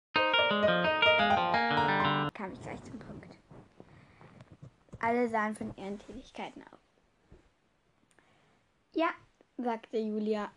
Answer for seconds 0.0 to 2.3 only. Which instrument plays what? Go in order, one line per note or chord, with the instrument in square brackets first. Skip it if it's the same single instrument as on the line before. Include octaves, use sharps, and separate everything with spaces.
[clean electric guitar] D#4 [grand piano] C5
[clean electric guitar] A#4
[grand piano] D5
[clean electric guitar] G#3
[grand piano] D#5
[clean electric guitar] F3
[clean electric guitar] D#4 [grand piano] D#5
[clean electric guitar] A#4 [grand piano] D#5
[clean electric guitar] G#3 [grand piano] F5
[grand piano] G5
[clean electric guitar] F3
[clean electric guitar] A#3 [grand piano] G#5
[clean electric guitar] D3
[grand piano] A#5
[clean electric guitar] G3
[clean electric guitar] D3 [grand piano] C6